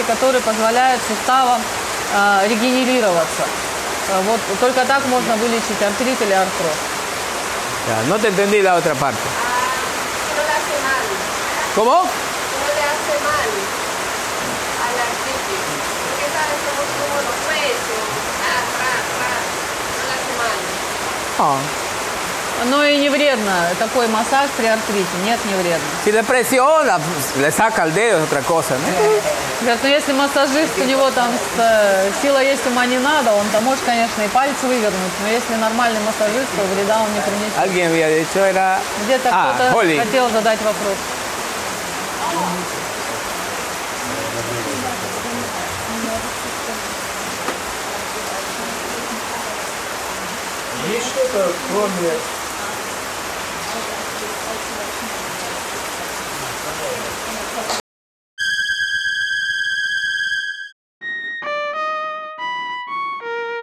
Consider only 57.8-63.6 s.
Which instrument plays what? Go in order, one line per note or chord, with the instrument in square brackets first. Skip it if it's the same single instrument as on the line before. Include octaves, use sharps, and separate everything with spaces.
[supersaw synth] G6 G#6
[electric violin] A#6
D5
D#5
B5
C#6
A#4